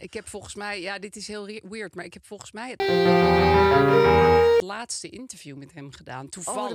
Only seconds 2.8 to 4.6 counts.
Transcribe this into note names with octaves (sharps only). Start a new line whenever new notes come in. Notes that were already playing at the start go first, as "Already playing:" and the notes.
Already playing: G4
F3
F3
E2
E2
G3
C#3
G3 A#4
E2
E2